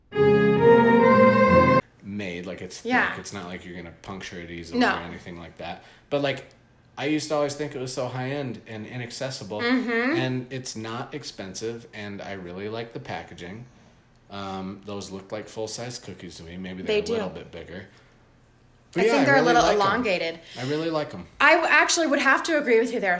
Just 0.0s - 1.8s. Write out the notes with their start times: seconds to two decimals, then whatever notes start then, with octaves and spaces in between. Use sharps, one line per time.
0.14 F2 C#3 G#3 G#4
0.59 C3 F#3 A#3 A#4
1.04 A#2 G#3 C5
1.48 F2 C3 D#3 F#3